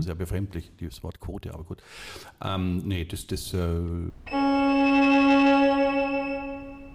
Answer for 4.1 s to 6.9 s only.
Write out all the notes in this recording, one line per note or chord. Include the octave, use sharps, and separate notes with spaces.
C#4 E7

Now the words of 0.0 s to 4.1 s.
sehr befremdlich, dieses Wort Quote, aber gut. Ähm, nee, das, das, äh,